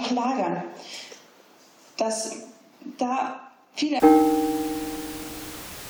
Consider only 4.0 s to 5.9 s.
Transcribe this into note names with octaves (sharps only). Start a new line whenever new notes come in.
D4 D#4 A#4 G5